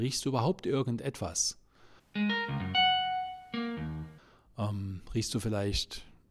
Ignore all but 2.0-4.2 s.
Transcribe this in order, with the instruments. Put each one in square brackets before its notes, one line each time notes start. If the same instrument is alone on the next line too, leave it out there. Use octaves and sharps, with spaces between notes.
[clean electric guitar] G#3
A#4
C#2
F#2
F#5
A#3
D#2